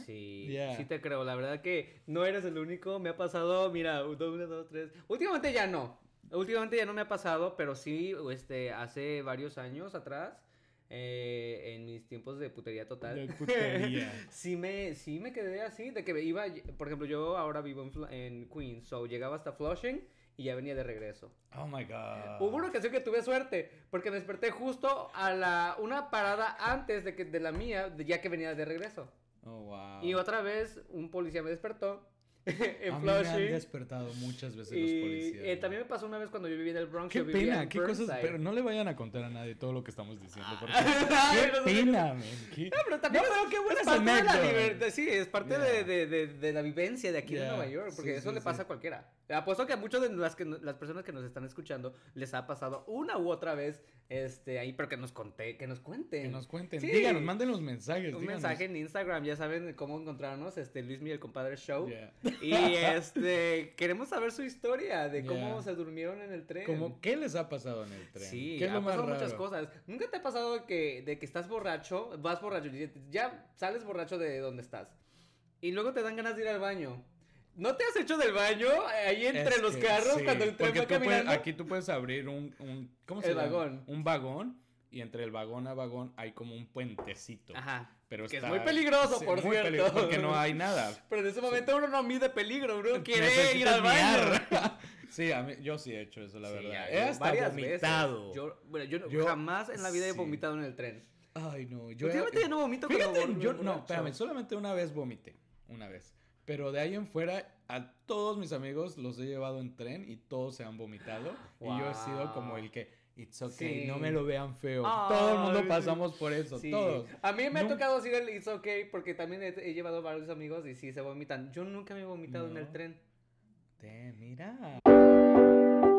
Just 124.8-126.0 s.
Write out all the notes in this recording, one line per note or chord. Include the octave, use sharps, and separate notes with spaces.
B3 D4 G4
B3 D4 G4
G4